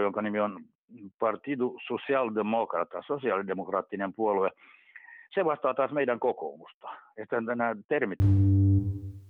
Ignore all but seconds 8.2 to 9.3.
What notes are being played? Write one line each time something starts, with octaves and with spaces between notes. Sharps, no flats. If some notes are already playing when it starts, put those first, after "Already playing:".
Already playing: G2